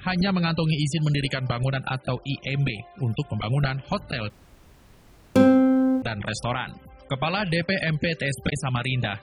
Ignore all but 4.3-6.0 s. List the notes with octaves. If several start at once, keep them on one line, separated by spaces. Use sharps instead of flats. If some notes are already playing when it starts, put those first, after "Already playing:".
C4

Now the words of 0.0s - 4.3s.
hanya mengantongi izin mendirikan bangunan atau IMB untuk pembangunan hotel